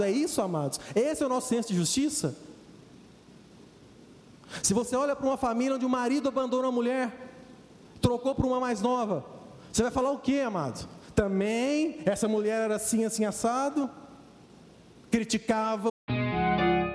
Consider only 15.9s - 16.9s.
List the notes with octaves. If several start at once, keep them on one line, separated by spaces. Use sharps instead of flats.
B2 G#3
C#2 G#2 F3 F#5
F4 G#4 D5 F#5 D6